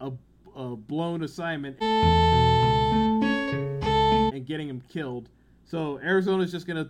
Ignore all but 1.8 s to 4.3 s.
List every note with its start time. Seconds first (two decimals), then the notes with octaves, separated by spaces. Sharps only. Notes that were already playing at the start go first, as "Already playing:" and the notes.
Already playing: A3 A4
2.02 E2
2.32 B2
2.62 C#2
2.92 A3
3.22 C#4 C#5
3.52 C#3
3.81 C#2 A4
4.12 A3